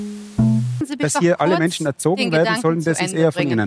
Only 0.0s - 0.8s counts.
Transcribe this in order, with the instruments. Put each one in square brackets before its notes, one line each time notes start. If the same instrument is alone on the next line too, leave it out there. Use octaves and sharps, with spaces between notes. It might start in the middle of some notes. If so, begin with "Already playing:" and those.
Already playing: [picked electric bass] G#3
B2 A3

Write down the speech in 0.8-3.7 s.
dass hier alle Menschen erzogen den werden sollen, das ist eher von bringen, Ihnen.